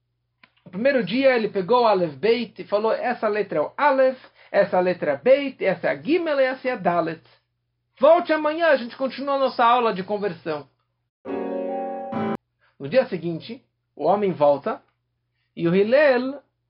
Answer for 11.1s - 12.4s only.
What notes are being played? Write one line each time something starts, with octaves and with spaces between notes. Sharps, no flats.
G3 A#3 C#4 F#4 C5
C#5
G5
A2 E3 G3 C4 E4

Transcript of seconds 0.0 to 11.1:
no primeiro dia ele pegou o Aleph Beit e falou: essa letra é o Aleph, essa letra é Beit, essa é a Gimel e essa é a Dalet. Volte amanhã, a gente continua a nossa aula de conversão.